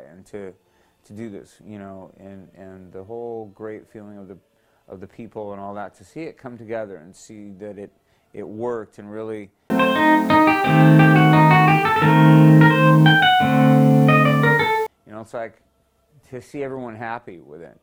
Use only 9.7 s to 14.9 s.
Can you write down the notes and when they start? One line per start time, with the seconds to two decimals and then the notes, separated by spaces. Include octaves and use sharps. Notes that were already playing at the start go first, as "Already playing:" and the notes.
Already playing: F#3 A3 C4
9.79 C5
9.96 D#4
10.30 D#4
10.47 G4
10.64 D#3 A3 C4 G4
10.99 G4
11.16 F#4
11.33 D#4
11.51 F#4
11.68 G4
11.85 A4
11.96 A4
12.02 D#3 A3 C4 A#4
12.61 A#4
12.70 C5
13.06 G5
13.22 F#5
13.40 D3 A3 C4
14.08 D#5
14.25 D5
14.43 A#4
14.59 A4